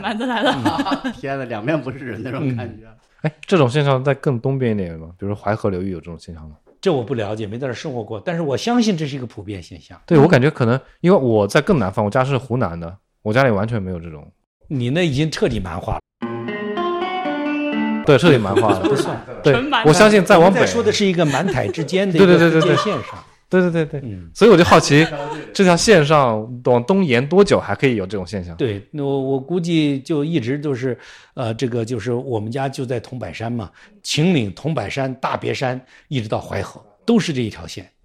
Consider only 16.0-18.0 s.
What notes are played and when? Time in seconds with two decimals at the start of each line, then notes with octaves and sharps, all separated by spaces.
16.22 A#2
16.48 G#3
16.77 F4
17.02 F#4
17.25 D4
17.46 D4
17.72 A3